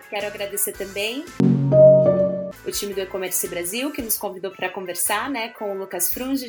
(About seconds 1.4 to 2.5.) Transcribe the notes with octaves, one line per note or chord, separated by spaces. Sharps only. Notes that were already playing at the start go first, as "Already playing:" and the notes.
Already playing: C#3 F#3 A#3
D#5
D5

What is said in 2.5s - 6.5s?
o time do E-Commerce Brasil, que nos convidou para conversar né, com o Lucas Frunge,